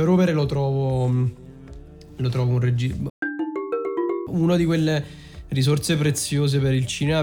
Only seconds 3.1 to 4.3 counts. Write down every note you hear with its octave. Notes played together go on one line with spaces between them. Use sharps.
D4
D#4
G4
A#4
G4
F4
G4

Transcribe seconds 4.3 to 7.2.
uno di quelle risorse preziose per il cinema